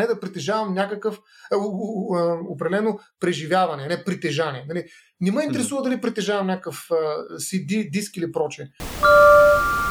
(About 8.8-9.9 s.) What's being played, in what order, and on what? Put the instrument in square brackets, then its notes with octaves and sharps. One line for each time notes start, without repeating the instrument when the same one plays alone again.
[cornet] D5 [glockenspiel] D6 F6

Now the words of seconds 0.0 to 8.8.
не да притежавам някакъв е, определено преживяване, не притежание. Нали? Не ме интересува дали притежавам някакъв CD, диск или прочее.